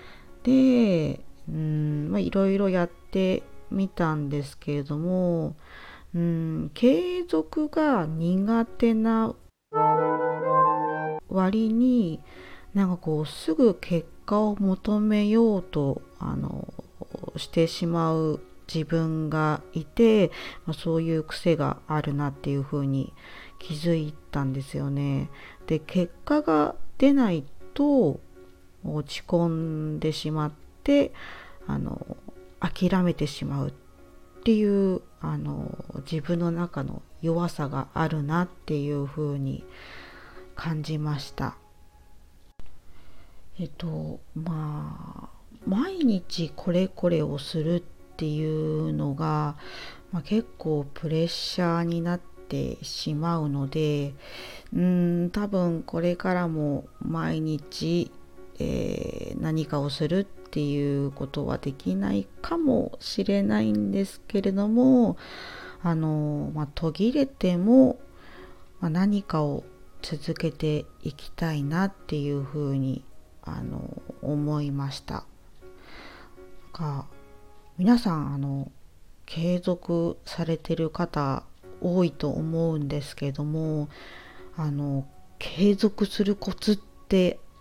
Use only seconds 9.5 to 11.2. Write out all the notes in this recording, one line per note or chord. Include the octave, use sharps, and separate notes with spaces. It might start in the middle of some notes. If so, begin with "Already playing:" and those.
D#3 A4
D#3 B4
D#3 B4
D#3 C5
D#3 A5
D#3 G5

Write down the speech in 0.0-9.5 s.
で、いろいろやってみたんですけれどもうん継続が苦手な